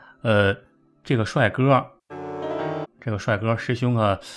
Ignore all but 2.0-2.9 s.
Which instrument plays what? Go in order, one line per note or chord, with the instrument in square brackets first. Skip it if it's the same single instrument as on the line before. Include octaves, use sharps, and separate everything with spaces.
[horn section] F#2 D3 F#3
[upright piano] D#4
E4
D#3 D#4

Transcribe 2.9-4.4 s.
这个帅哥师兄啊，